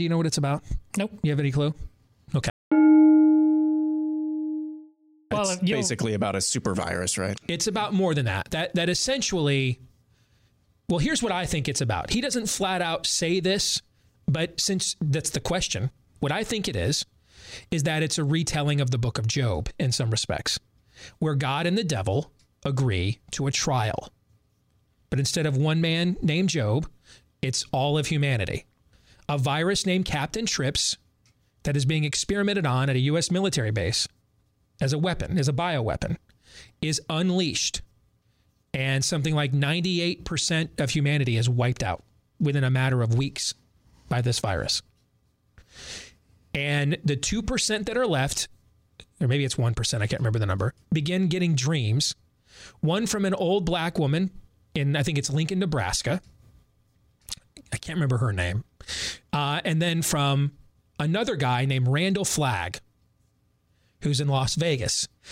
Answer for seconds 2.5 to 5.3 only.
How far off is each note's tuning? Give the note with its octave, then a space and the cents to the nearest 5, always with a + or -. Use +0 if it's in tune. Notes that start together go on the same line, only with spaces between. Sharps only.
D#4 -10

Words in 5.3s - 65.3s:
Well, it's basically about a super virus, right? It's about more than that. That that essentially well, here's what I think it's about. He doesn't flat out say this, but since that's the question, what I think it is is that it's a retelling of the book of Job in some respects, where God and the devil agree to a trial. But instead of one man named Job, it's all of humanity. A virus named Captain Trips that is being experimented on at a U.S. military base as a weapon, as a bioweapon, is unleashed. And something like 98% of humanity is wiped out within a matter of weeks by this virus. And the 2% that are left, or maybe it's 1%, I can't remember the number, begin getting dreams. One from an old black woman in, I think it's Lincoln, Nebraska. I can't remember her name. Uh, and then from another guy named Randall Flagg, who's in Las Vegas.